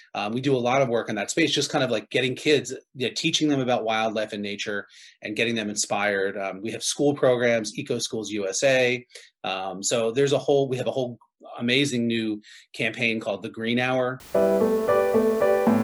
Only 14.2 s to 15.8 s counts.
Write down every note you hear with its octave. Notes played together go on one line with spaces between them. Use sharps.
G3 E4 B4 D5
A3
G4 B4 D5
A3
G4 B4 D5
A2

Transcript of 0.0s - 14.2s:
um, we do a lot of work in that space, just kind of like getting kids, you know, teaching them about wildlife and nature and getting them inspired. Um, we have school programs, Eco Schools USA. Um, so there's a whole, we have a whole amazing new campaign called the Green Hour.